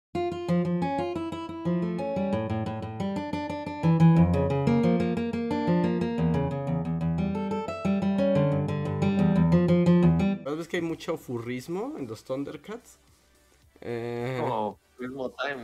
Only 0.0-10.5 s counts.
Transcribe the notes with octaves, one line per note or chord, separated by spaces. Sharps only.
F4
F4
F3
F3
C#4
F4
E4
E4
E4
F3
A3
C#4
G3
A2
A2
A2
A2
G3
D4
D4
D4
D4
E3
E3
F2
C#3
C#3
A#3
F3
A#3
A#3
A#3
D4
F3
A#3
A#3
E2
C#3
C#3
E2
E2
E2
G3
A4
A4
E5
G3
G3
C#4
D3
G2
D3
G2
G3
E2
E2
F3
F3
F3
E2
G3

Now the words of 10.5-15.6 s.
veces que hay mucho furrismo en los Thundercats. Eh, como furrismo time,